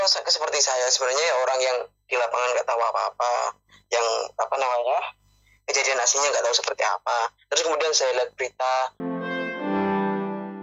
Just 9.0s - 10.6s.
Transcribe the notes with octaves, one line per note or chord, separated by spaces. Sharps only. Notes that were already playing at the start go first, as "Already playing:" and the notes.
Already playing: F3 A3 C4
C5
E3 G3 D4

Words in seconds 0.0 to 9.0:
se- seperti saya sebenarnya ya orang yang di lapangan nggak tahu apa-apa, yang apa namanya kejadian aslinya nggak tahu seperti apa. Terus kemudian saya lihat berita,